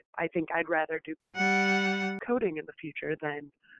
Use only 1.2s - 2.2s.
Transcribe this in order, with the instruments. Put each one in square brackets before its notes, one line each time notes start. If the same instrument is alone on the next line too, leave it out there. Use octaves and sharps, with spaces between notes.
[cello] G3 F#5